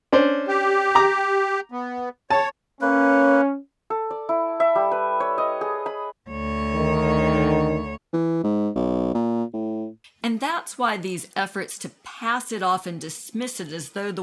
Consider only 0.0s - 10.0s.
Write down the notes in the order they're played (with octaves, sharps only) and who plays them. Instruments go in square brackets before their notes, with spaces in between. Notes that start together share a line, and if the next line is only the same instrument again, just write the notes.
[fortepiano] C#4 D4 C5
[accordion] G4
[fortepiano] A#5 D6
[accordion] B3
[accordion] C#5 [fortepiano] A5
[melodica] A#3 B4 [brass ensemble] C#4
[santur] A4
D5
E4
E5
G3
B4
C#5
D#5
G#4
B5
[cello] D2 C#5
[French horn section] D3 D#3
[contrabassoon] E3
G#2
B1
A#2
A2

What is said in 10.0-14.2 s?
And that's why these efforts to pass it off and dismiss it as though the